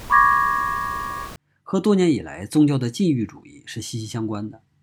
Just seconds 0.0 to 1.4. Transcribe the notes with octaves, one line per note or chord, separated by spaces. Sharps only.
B5 C#6 D6 G#6 A#6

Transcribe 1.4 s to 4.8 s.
和多年以来宗教的禁欲主义是息息相关的。